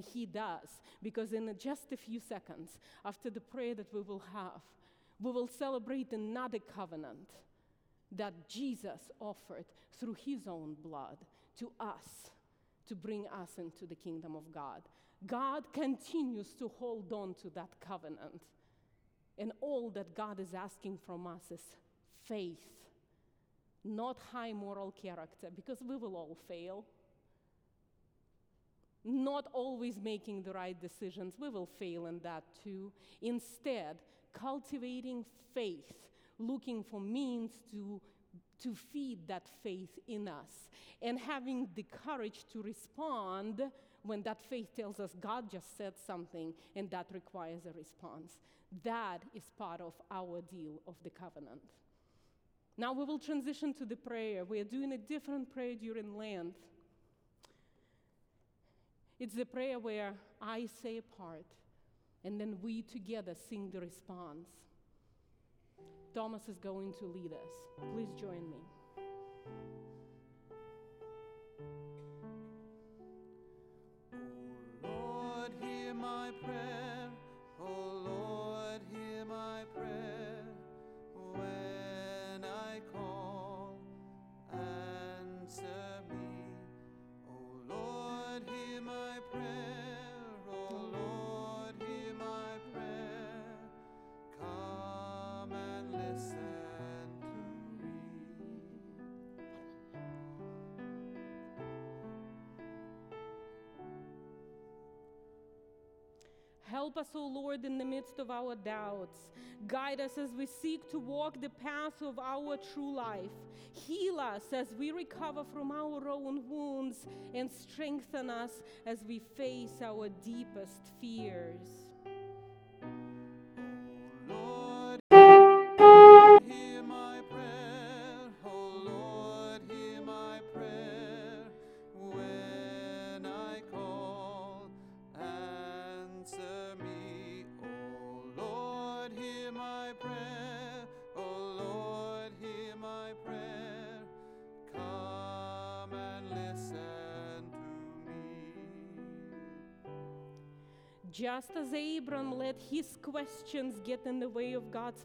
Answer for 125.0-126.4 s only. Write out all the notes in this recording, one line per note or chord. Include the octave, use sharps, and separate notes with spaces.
G4
G#4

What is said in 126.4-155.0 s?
hear my prayer. Just as Abram let his questions get in the way of God's